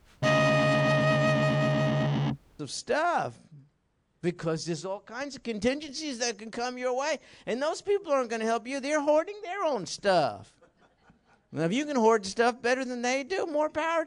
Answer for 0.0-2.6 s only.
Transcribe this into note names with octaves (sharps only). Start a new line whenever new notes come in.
D2 C#3 D#5